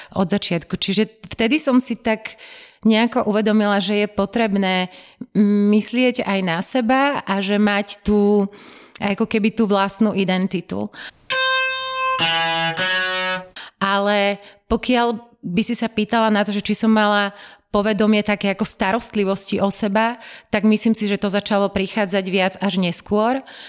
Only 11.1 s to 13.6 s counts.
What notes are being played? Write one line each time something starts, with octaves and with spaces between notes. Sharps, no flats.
C5
E3
F#3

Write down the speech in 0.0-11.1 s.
od začiatku. Čiže vtedy som si tak nejako uvedomila, že je potrebné myslieť aj na seba a že mať tú ako keby tú vlastnú identitu.